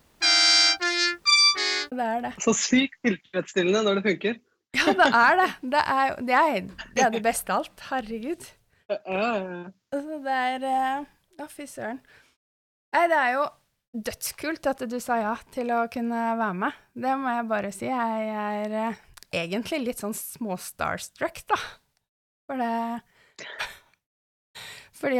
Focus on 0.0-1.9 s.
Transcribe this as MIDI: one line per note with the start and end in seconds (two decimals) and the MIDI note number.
0.22 0.72 63
0.22 0.72 64
0.22 0.72 77
0.22 0.72 79
0.81 1.11 65
1.26 1.50 86
1.56 1.81 62
1.56 1.81 66
1.56 1.81 68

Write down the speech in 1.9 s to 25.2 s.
det er det. Så sykt tilfredsstillende når det funker. Ja, det er det. Det er, det er, det er det beste av alt. Herregud. Ja, ja, ja. Altså, det er eh, Ja, fy søren. Nei, det er jo dødskult at du sa ja til å kunne være med. Det må jeg bare si. Jeg er eh, egentlig litt sånn små-starstruck, da. For det Fordi